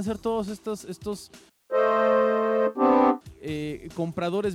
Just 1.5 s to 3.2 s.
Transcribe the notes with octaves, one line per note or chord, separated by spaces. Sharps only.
A3 A4 C5 D#5
B3 C4 D4 G4